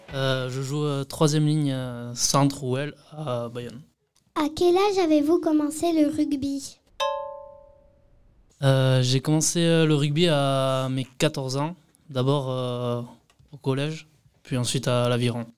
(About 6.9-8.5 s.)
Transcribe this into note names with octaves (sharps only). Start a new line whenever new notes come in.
C#5 D5 A5 C6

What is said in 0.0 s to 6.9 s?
Euh, je joue euh, troisième ligne euh, centre ou L à Bayonne. À quel âge avez-vous commencé le rugby?